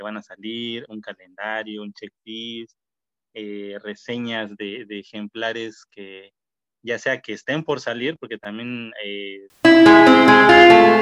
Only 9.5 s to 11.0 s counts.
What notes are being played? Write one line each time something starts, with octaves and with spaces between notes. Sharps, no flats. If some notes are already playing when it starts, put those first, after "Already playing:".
E4
G#3
C4
G#3
F4
A3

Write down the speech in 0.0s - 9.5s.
van a salir, un calendario, un checklist, eh, reseñas de, ejemplares que ya sea que estén por salir, porque también eh,